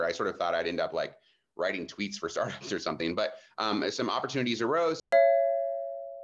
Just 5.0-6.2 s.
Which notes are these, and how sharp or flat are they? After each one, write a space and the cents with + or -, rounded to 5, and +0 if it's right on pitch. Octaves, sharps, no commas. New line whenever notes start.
C#5 +0 E5 +40